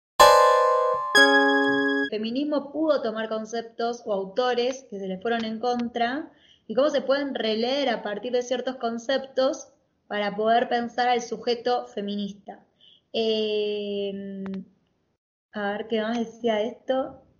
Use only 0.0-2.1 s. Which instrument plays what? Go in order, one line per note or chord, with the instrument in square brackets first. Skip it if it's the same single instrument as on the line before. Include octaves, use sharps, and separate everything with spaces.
[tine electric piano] B4 C5 D#5 [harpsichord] D5 G#5 A5 [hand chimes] C6
[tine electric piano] C#4 G#4 [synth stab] G#6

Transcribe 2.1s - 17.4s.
feminismo pudo tomar conceptos o autores que se le fueron en contra, y cómo se pueden releer a partir de ciertos conceptos para poder pensar al sujeto feminista. Eh, a ver qué más decía esto.